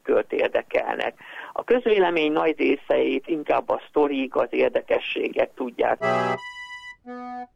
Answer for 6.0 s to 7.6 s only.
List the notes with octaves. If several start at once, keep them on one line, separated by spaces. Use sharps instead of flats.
B2 F#3 G4 G#4 E5 B5
B5
B3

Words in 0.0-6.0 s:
kört érdekelnek. A közvélemény nagy részeit inkább a sztorik, az érdekességek tudják